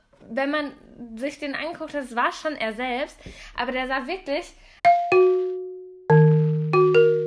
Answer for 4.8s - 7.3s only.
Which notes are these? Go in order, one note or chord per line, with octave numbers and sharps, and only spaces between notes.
F5
F#4
D#3
F#4
A#4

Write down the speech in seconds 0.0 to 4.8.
wenn man sich den anguckt, das war schon er selbst, aber der sah wirklich